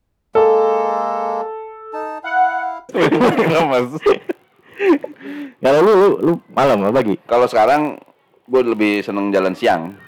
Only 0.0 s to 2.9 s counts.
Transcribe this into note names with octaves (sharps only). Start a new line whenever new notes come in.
G#3 A#3 A4
D#4 A5
E4 F5 F#5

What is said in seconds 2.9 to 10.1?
Lemes. Kalau lu, lu, lu malam apa pagi? Kalau sekarang gue lebih seneng jalan siang.